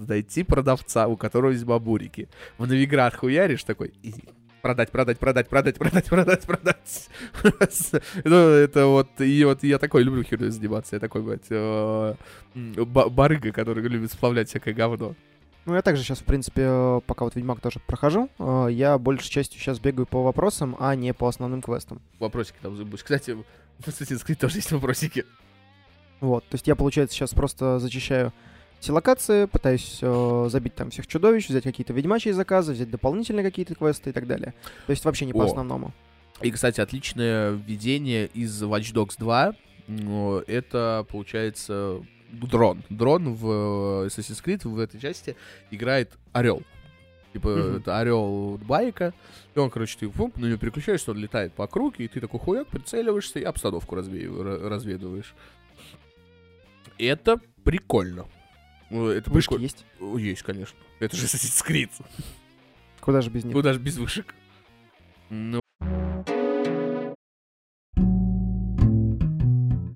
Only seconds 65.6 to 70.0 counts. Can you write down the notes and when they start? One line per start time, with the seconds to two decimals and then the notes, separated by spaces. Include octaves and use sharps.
65.81 D#2 F#3
66.27 A#3 B3 C#4 D4 G#4
66.64 C#3 E3
67.97 A1 F#3
68.78 C2 A2
69.21 D#3
69.40 B2
69.71 F2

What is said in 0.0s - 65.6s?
найти продавца, у которого есть бабурики. В навиград хуяришь такой, продать, продать, продать, продать, продать, продать, продать. Ну, это вот, и вот я такой люблю херню заниматься. Я такой, блядь, э, барыга, который любит сплавлять всякое говно. Ну, я также сейчас, в принципе, э, пока вот Ведьмак тоже прохожу, э, я большей частью сейчас бегаю по вопросам, а не по основным квестам. Вопросики там забудь. Кстати, в Assassin's Creed тоже есть вопросики. Вот, то есть я, получается, сейчас просто зачищаю все локации, пытаюсь э, забить там всех чудовищ, взять какие-то ведьмачьи заказы, взять дополнительные какие-то квесты и так далее. То есть вообще не по О. основному. И, кстати, отличное введение из Watch Dogs 2. Ну, Это, получается, дрон. Дрон в э, Assassin's Creed в этой части играет орел. Типа, Мгм. это орел байка. И он, короче, ты фу, на него переключаешься, он летает по округе, и ты такой хуяк, прицеливаешься и обстановку разве- ра- разведываешь. Это прикольно. Ну, Это Вышки прикольно. есть? Есть, конечно. Это же Assassin's Creed. Куда же без них? Куда же без вышек. Ну